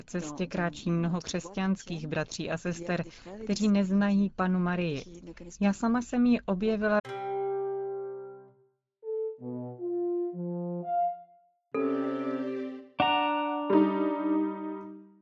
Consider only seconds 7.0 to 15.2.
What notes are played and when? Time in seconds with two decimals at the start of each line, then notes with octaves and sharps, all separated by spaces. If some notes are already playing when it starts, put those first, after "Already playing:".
7.05 C3 G3
9.04 A4
9.40 B2
9.80 F4
10.34 F3
10.83 F5
11.74 C3 C4 C#4 G4 A4 D5
13.00 D4 F#5 A#5
13.70 G3 D#4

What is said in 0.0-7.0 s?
cestě kráčí mnoho křesťanských bratří a sester, kteří neznají panu Marii. Já sama jsem ji objevila